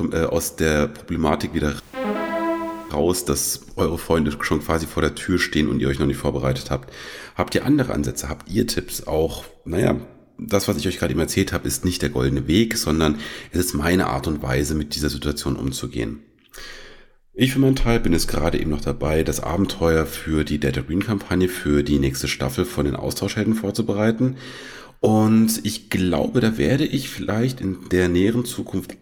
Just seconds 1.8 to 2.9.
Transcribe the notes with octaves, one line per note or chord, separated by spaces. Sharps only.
C4
G#3
E4